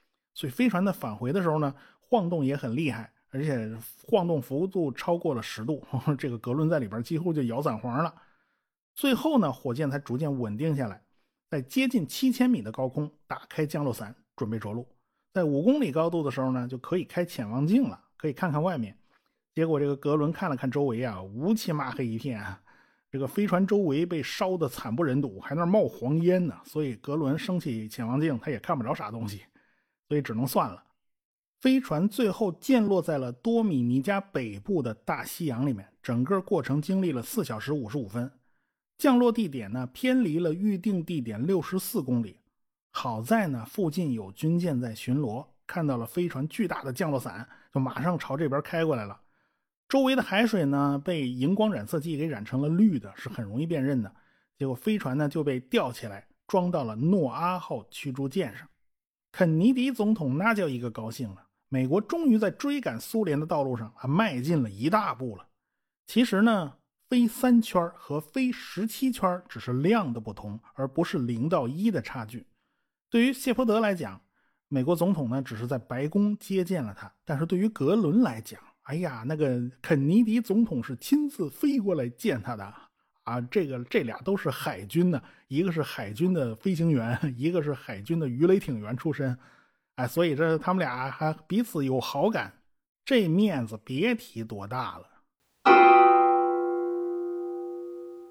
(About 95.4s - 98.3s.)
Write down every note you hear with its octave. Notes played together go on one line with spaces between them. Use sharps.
F4 F#4 B4 G5 D#6 E6